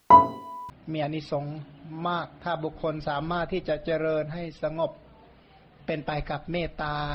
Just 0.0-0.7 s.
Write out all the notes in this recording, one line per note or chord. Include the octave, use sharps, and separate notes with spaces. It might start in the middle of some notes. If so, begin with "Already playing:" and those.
B5